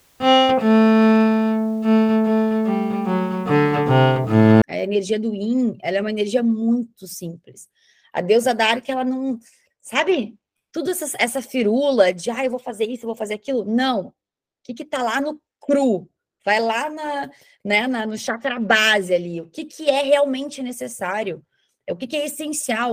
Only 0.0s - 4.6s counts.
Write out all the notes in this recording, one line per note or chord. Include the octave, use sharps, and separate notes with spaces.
C4
A3
A3
A3
G3
F#3
D3
C3
A2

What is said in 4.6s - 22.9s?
A energia do Yin, ela é uma energia muito simples. A deusa Dark, ela não, sabe? Tudo essa, essa firula de, ah, eu vou fazer isso, eu vou fazer aquilo. Não. O que que tá lá no cru? Vai lá na, né, na, no chakra base ali. O que que é realmente necessário? É o que que é essencial?